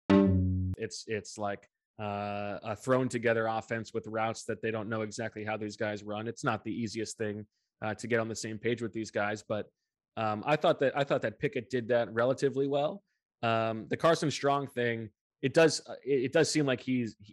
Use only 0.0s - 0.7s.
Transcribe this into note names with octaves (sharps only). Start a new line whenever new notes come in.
G2
F#2